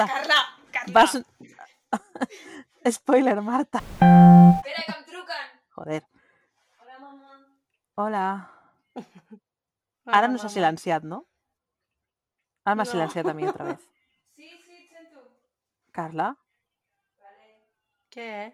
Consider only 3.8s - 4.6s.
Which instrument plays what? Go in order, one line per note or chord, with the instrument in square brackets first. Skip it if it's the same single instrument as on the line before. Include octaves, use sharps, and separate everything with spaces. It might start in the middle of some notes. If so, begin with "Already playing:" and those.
[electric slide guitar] F3 G5